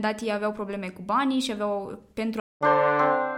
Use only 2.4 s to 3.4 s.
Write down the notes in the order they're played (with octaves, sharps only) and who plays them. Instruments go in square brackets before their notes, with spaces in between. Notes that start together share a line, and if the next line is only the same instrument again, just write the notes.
[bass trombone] D3 [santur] D4 C5 C6
[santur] C4